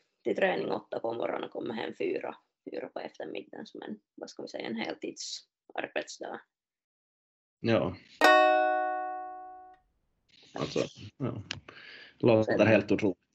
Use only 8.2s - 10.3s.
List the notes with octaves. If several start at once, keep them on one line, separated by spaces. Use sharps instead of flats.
D#4 F#4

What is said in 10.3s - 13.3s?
alltså, ja. låter helt otroligt,